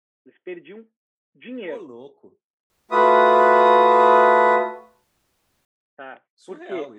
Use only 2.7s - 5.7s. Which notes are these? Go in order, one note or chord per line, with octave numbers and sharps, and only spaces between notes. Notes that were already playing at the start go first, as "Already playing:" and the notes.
A3 F4 F#4 B4 E5 D#6